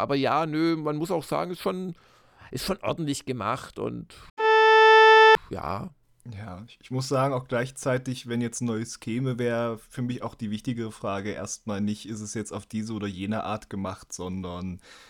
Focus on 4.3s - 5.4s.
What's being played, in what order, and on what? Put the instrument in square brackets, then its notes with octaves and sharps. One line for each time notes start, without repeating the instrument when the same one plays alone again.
[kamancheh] A4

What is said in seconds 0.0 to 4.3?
Aber ja, nö, man muss auch sagen, ist schon, ist schon ordentlich gemacht und